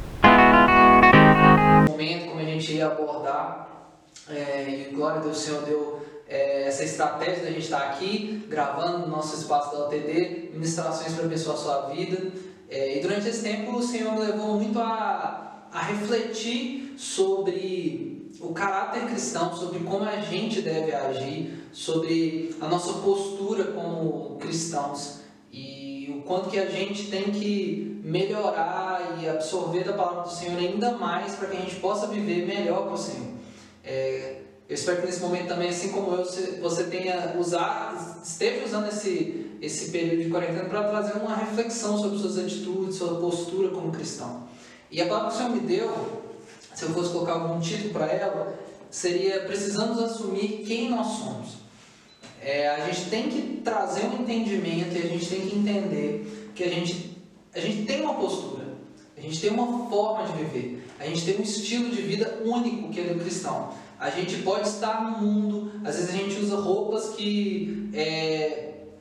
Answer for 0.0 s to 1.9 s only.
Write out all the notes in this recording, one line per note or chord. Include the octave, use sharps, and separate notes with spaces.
G#3 B3 E4 F4
F#4
F4
F#4
F#4
D#3 G#3 C4 D#4 G4
F#4
G#4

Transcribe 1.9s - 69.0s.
momento, como a gente ia abordar. É, e glória a Deus, o Senhor deu é, essa estratégia da gente estar aqui, gravando no nosso espaço da UTD, ministrações para abençoar a sua vida. É, e durante esse tempo o Senhor levou muito a, a refletir sobre o caráter cristão, sobre como a gente deve agir, sobre a nossa postura como cristãos e o quanto que a gente tem que melhorar e absorver da palavra do Senhor ainda mais para que a gente possa viver melhor com o Senhor. É, eu espero que nesse momento também, assim como eu, você tenha usado, esteja usando esse, esse período de quarentena para trazer uma reflexão sobre suas atitudes, sua postura como cristão. E a palavra que o Senhor me deu, se eu fosse colocar algum título para ela, seria Precisamos assumir quem nós somos. É, a gente tem que trazer um entendimento e a gente tem que entender que a gente, a gente tem uma postura, a gente tem uma forma de viver, a gente tem um estilo de vida único que é do cristão. A gente pode estar no mundo, às vezes a gente usa roupas que é,